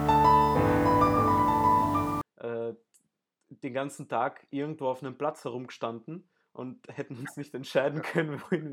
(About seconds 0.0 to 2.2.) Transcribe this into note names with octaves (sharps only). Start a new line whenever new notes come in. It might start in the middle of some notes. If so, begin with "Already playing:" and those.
Already playing: D2 D3 A3
A5
B5
A1 G2 E3 B3
B5
D6
G1 G2 E3 A3 D6
B5
B5
A5
B5
G1 G2 E3
D6